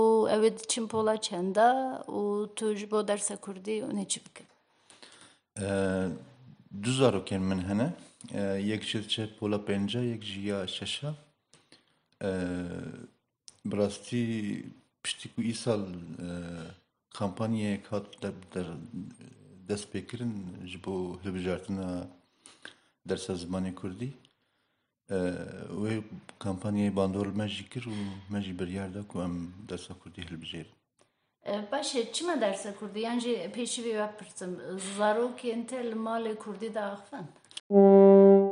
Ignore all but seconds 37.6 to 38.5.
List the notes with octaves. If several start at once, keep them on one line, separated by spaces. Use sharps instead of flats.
G3